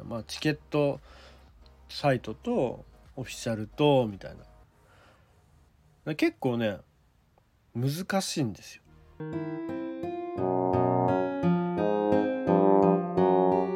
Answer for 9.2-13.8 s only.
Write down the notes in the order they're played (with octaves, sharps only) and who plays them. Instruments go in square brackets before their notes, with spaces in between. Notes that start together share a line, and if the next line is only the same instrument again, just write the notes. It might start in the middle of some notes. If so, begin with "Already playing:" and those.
Already playing: [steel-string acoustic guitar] D#3
E4
C4
F4
[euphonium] F#2 [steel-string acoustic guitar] B2
[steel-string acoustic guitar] B2
C#4
F3
[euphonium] G#2 [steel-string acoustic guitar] D#4
[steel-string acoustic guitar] C4
[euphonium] G2 [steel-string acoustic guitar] F3
[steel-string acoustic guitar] F3
[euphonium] F#2 [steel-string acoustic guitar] F#3
[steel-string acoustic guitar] G4